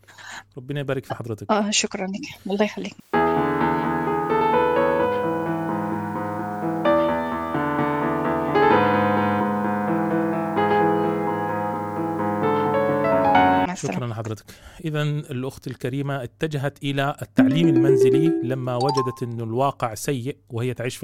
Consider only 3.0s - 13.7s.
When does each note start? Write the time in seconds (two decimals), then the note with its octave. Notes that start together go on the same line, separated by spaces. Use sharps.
3.13 E2 G#4
3.36 D3
3.61 E2
3.83 E2
4.07 E2 G#4
4.29 E2 A4
4.41 A4
4.52 E2 B4
4.76 E2 C#5
4.99 G#2 B4
5.23 E3
5.46 E3
5.69 G#2
5.92 G#2
6.15 G#2
6.39 G#2
6.62 E3
6.85 E2 D5
7.08 E2
7.32 E2
7.54 D3
7.79 D3
8.02 E2
8.25 E2
8.48 D3
8.55 G#4
8.62 A4
8.70 G#2 B4
8.94 G#2
9.17 G#2
9.40 G#2
9.64 G#2
9.88 E3
10.11 E3
10.33 E3
10.56 G#2 G#4
10.71 G#4
10.80 E3
11.04 E3
11.27 G#2
11.49 G#2
11.73 G#2
11.96 E3
12.19 G#2
12.42 D3 A4
12.66 D3
12.74 C#5
12.89 D3
13.04 E5
13.12 F#2
13.25 G#5
13.35 F#2 F#5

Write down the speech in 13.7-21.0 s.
مع السلامة. شكرا لحضرتك. إذا الأخت الكريمة اتجهت إلى التعليم المنزلي لما وجدت أن الواقع سيء وهي تعيش في